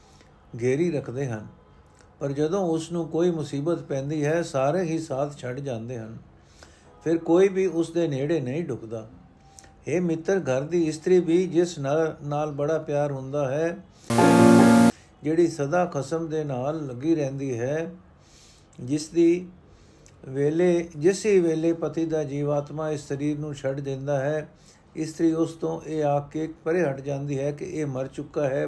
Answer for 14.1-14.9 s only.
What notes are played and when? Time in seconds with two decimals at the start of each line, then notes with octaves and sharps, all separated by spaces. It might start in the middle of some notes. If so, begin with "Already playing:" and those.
Already playing: A#2
14.18 F3 A#3 C#4
14.39 A#2
14.59 F3 A#3 C#4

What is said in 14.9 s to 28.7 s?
ਜਿਹੜੀ ਸਦਾ ਖਸਮ ਦੇ ਨਾਲ ਲੱਗੀ ਰਹਿੰਦੀ ਹੈ, ਜਿਸ ਦੀ ਵੇਲੇ, ਜਿਸੇ ਵੇਲੇ ਪਤੀ ਦਾ ਜੀਵਾਤਮਾ ਇਸ ਸਰੀਰ ਨੂੰ ਛੱਡ ਦਿੰਦਾ ਹੈ, ਇਸਤਰੀ ਉਸ ਤੋਂ ਇਹ ਆ ਕੇ ਪਰੇ ਹਟ ਜਾਂਦੀ ਹੈ ਕਿ ਇਹ ਮਰ ਚੁੱਕਾ ਹੈ,